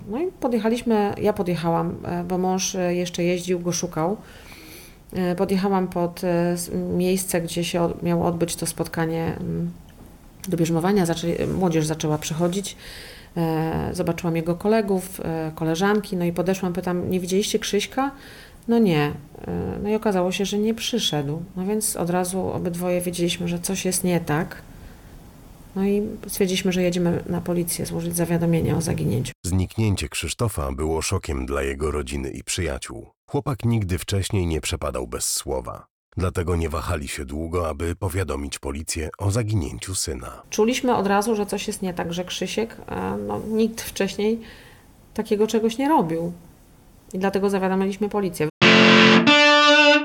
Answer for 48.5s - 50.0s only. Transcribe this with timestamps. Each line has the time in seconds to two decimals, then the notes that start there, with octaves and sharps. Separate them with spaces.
48.62 F3 A3
49.27 D4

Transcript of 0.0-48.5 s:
No i podjechaliśmy, ja podjechałam, bo mąż jeszcze jeździł, go szukał. Podjechałam pod miejsce, gdzie się miało odbyć to spotkanie mm, do bierzmowania młodzież zaczęła przychodzić. E, zobaczyłam jego kolegów, e, koleżanki, no i podeszłam, pytam, nie widzieliście Krzyśka? No nie. E, no i okazało się, że nie przyszedł. No więc od razu obydwoje wiedzieliśmy, że coś jest nie tak. No i stwierdziliśmy, że jedziemy na policję złożyć zawiadomienie o zaginięciu. Zniknięcie Krzysztofa było szokiem dla jego rodziny i przyjaciół. Chłopak nigdy wcześniej nie przepadał bez słowa. Dlatego nie wahali się długo, aby powiadomić policję o zaginięciu syna. Czuliśmy od razu, że coś jest nie tak, że Krzysiek, no, nikt wcześniej takiego czegoś nie robił. I dlatego zawiadomiliśmy policję.